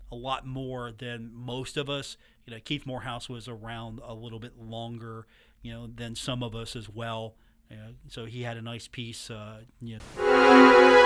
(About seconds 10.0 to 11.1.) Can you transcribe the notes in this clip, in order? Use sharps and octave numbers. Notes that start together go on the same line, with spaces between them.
C4 F#4 G#4 B4 F6
B4 G#5 B5